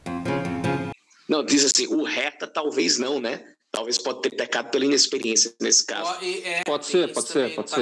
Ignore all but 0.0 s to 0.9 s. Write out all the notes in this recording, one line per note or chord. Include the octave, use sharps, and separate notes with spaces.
F2
C#3 F3
F2
C#3 F3